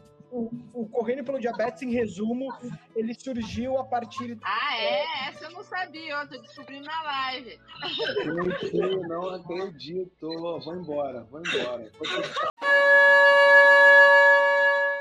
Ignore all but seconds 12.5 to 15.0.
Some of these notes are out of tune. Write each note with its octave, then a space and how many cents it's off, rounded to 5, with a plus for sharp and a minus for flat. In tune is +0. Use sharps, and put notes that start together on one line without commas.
C#5 +30 A#5 +0